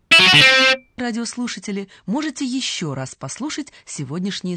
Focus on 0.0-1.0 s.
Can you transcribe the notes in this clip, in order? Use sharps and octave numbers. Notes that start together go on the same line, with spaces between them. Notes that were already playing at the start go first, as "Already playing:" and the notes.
E4
F#3
F#4
D3
C4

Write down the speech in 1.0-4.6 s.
радиослушатели, можете еще раз послушать сегодняшние